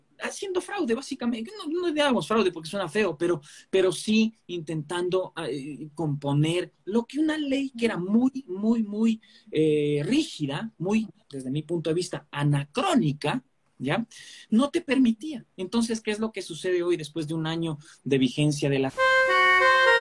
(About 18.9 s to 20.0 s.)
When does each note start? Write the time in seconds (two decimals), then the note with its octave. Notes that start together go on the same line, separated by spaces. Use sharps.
18.98 C5
19.29 F#4
19.61 C5
19.86 A#4